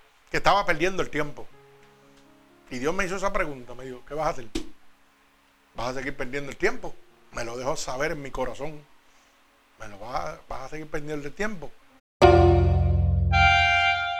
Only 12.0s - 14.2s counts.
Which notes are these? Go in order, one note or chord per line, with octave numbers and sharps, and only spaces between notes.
C2 F2 F4 F#4 D5
F5 G5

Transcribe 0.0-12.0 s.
que estaba perdiendo el tiempo. Y Dios me hizo esa pregunta, me dijo, ¿qué vas a hacer? ¿Vas a seguir perdiendo el tiempo? Me lo dejo saber en mi corazón. ¿Me lo vas a, seguir perdiendo el tiempo?